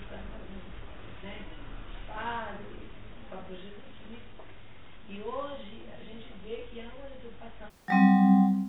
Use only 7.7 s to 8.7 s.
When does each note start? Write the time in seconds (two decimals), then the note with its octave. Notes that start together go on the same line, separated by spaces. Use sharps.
7.88 F#3 G3 C4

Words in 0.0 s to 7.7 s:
para fazer, né? Padre, o próprio Jesus e hoje a gente vê que há uma preocupação